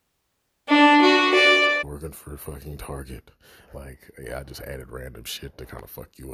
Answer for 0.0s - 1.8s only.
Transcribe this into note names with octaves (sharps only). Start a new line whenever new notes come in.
D4
F#4
D5